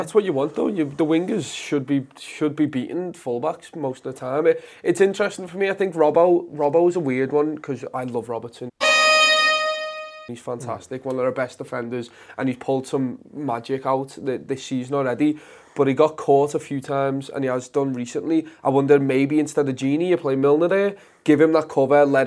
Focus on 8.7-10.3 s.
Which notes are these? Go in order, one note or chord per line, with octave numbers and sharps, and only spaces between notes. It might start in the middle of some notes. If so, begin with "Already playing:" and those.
D#5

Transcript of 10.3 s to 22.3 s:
He's fantastic, one of our best defenders, and he's pulled some magic out th- this season already. But he got caught a few times, and he has done recently. I wonder maybe instead of Gini, you play Milner there, give him that cover, let